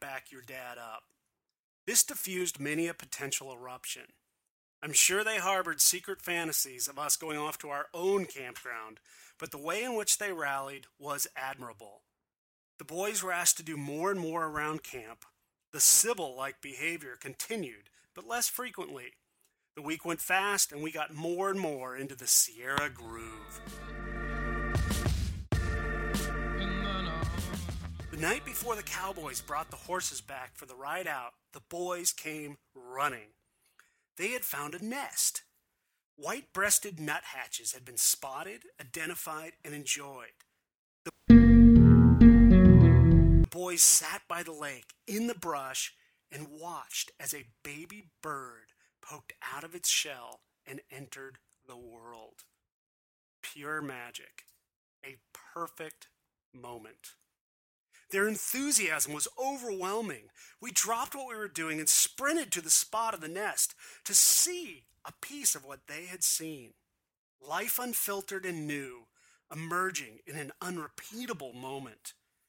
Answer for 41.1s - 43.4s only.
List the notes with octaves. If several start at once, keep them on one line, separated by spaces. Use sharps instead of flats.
F#1 A#3
E2 B2
F#1 A#3
F#3
E2 B2
E3
F#1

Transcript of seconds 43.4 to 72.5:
boys sat by the lake in the brush and watched as a baby bird poked out of its shell and entered the world. Pure magic. A perfect moment. Their enthusiasm was overwhelming. We dropped what we were doing and sprinted to the spot of the nest to see a piece of what they had seen. Life unfiltered and new, emerging in an unrepeatable moment.